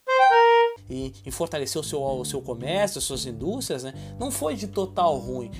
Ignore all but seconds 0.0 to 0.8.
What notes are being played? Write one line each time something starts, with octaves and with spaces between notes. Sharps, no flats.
C5
G5
A#4